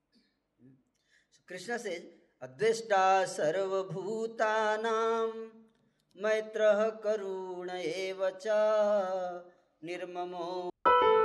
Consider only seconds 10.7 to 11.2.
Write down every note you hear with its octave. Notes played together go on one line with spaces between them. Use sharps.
B4 E6
A4